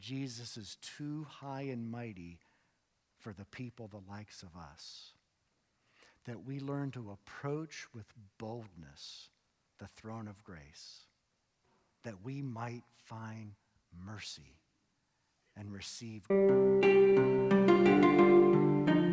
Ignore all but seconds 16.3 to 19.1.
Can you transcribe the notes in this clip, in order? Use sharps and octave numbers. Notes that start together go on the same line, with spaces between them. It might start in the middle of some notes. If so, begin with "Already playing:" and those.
Already playing: G3
C3
G3 G4
C3
G3
F4
D3 G4
F4
G3 F4
D3
F3 D#4